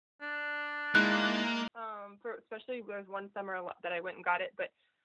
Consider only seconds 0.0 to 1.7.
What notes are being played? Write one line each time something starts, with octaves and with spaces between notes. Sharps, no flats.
D4
G#3 A#3 D#4 E4 F#6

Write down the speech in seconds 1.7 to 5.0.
Um, for especially there was one summer that I went and got it, but